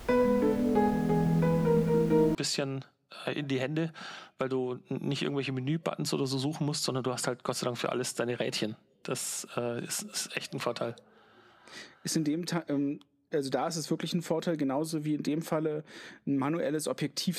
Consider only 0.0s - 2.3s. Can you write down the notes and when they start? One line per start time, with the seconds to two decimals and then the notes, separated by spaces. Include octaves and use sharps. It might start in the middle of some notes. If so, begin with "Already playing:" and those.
0.09 B3 B4
0.25 G#3
0.42 D4 A4
0.59 B3
0.75 G#3 G#4
0.92 E3
1.09 E3 G#4
1.26 E3
1.42 A3 B4
1.59 A3
1.65 A#4
1.77 A3
1.87 A#4
1.94 E4
2.10 D#4 A#4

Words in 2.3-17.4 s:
bisschen äh, in die Hände, weil du nicht irgendwelche Menübuttons oder so suchen musst, sondern du hast halt Gott sei Dank für alles deine Rädchen. Das äh, ist, ist echt ein Vorteil. ist in dem Ta ähm, also da ist es wirklich ein Vorteil, genauso wie in dem Falle ein manuelles Objektiv